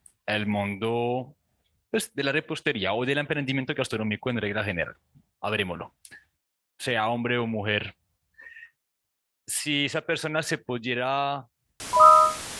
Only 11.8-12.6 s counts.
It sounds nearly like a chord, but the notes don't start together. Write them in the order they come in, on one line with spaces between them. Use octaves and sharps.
B5 D#5 D#6 E6